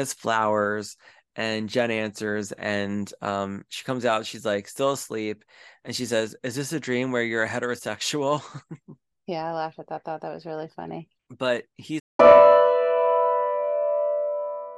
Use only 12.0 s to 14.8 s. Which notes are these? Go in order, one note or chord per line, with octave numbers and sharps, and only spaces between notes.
B4 D5 E5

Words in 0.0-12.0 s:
has flowers, and Jen answers, and um, she comes out. She's like still asleep, and she says, "Is this a dream where you're a heterosexual?" yeah, I laughed at that. Thought that was really funny but he